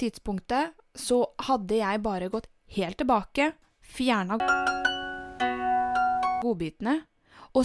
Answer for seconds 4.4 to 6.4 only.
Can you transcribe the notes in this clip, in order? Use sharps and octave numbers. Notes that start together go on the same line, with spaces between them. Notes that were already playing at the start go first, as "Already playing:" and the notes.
Already playing: C#4 F#4
F6
F6
F#6
B3 F#4
F6
C#6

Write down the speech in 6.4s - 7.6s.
godbitene og